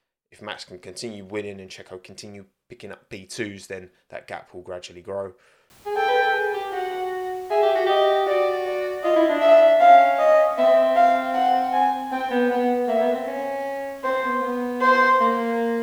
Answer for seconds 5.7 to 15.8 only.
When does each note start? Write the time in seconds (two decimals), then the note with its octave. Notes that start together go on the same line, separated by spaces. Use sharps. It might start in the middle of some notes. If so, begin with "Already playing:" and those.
5.86 G#4
5.96 A4 G5
6.08 B4
6.22 A4
6.34 G#4
6.54 G4
6.72 F#4 F#5
7.50 G#4 E5
7.63 G4
7.75 F#4
7.87 G4 D#5
8.26 F#4 D5
8.66 D5
9.03 F4 D#5
9.16 E4
9.29 D4
9.42 E5
9.80 C#4 F5
10.19 D#5
10.58 C4 E5
10.96 F5
11.34 F#5
11.73 G#5
12.12 C4 G5
12.31 B3
12.50 B3 F#5
12.87 A#3 E5
13.01 B3
13.13 C4
13.27 C#4
14.04 C4 C5
14.23 B3
14.42 B3
14.81 C5
15.20 A#3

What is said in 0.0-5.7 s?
If Max can continue winning and Checo continue picking up P2s, then that gap will gradually grow.